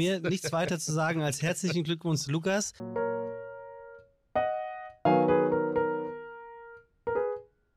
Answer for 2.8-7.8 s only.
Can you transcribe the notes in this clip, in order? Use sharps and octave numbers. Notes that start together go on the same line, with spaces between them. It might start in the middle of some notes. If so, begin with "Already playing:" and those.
Already playing: A#2 F#3
A#4 C#5
D#5 F#5
D#3 F#3 B3 F5 G#5
G#4 B4
A#4
A#4
A#4
G#4 B4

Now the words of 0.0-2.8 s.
mir nichts weiter zu sagen als herzlichen Glückwunsch, Lukas.